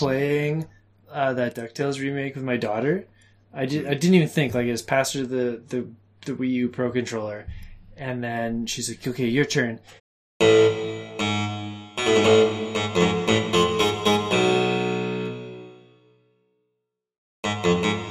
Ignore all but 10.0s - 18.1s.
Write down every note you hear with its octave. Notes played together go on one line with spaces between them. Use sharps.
A1 A2
G#2
B2
A2
G#2
A1 A2
G#2
F2
G#2
A1 A2
F2 F3
G#2 G#3
G#2 G#3
B1 B2
G#2
F2
G#2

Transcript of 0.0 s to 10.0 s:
Playing uh, that Ducktales remake with my daughter, I did. I didn't even think like it was past the the the Wii U Pro controller, and then she's like, okay, your turn.